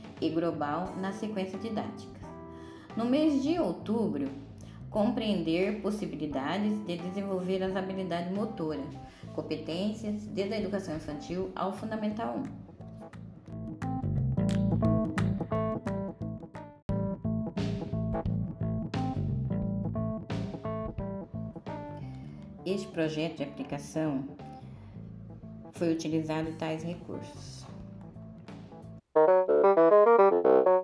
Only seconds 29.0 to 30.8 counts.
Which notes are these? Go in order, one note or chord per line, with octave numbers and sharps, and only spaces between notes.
D#3
F#3
D2
G3
E3
G#3
A#3
G3
F2
C2
F#3